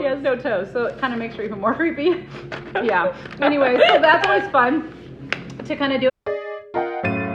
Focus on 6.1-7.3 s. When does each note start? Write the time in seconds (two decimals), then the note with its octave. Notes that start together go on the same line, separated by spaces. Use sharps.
6.26 G#4 D5 D#5
6.74 F4 A#4 D#5 F#5 G5
7.03 F#2 A2 F5 A6 D#7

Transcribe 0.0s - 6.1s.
she has no toes, so it kind of makes her even more creepy. yeah. Anyway, so that's always fun to kind of do.